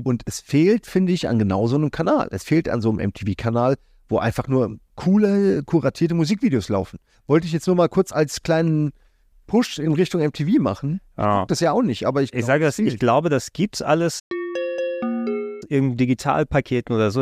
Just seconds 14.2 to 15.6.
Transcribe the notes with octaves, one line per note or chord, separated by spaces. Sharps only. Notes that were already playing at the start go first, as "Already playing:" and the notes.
F4
C5
C5
A#3
G#4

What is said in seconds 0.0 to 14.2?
Und es fehlt, finde ich, an genau so einem Kanal. Es fehlt an so einem MTV-Kanal, wo einfach nur coole, kuratierte Musikvideos laufen. Wollte ich jetzt nur mal kurz als kleinen Push in Richtung MTV machen. Ah. Das ja auch nicht, aber ich, ich sage das, ich glaube, das gibt es alles